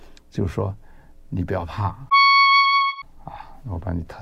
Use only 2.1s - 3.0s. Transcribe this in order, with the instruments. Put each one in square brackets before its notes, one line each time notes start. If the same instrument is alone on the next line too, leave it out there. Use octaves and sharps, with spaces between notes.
[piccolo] C#6